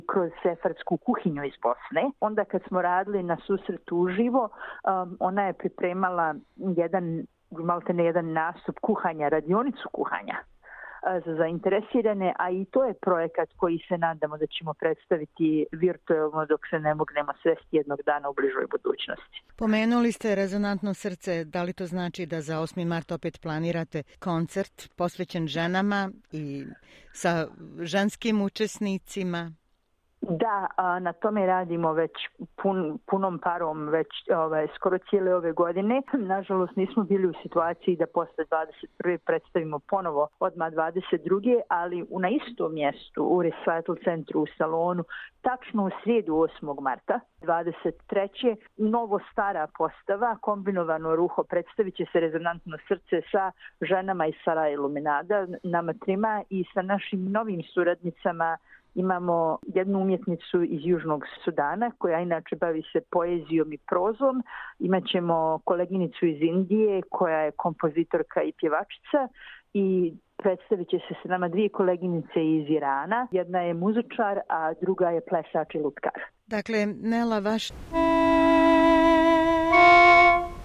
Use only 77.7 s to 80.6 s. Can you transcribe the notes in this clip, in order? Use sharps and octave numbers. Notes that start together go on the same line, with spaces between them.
C#4 E4
F4 C#6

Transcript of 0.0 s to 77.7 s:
kroz sefardsku kuhinju iz Bosne. Onda kad smo radili na susretu uživo, e, ona je pripremala jedan malte ne jedan nastup kuhanja, radionicu kuhanja e, za zainteresirane, a i to je projekat koji se nadamo da ćemo predstaviti virtualno dok se ne mognemo svesti jednog dana u bližoj budućnosti. Pomenuli ste rezonantno srce, da li to znači da za 8. mart opet planirate koncert posvećen ženama i sa ženskim učesnicima? Da, a, na tome radimo već pun, punom parom već ovaj, skoro cijele ove godine. Nažalost nismo bili u situaciji da posle 21. predstavimo ponovo odma 22. ali u na istom mjestu u Recital centru u salonu tačno u srijedu 8. marta 23. novo stara postava kombinovano ruho predstavit će se rezonantno srce sa ženama iz Sara Iluminada nama trima i sa našim novim suradnicama Imamo jednu umjetnicu iz Južnog Sudana koja inače bavi se poezijom i prozom. Imaćemo koleginicu iz Indije koja je kompozitorka i pjevačica i predstavit će se s nama dvije koleginice iz Irana. Jedna je muzičar, a druga je plesač i lutkar. Dakle, Nela, vaš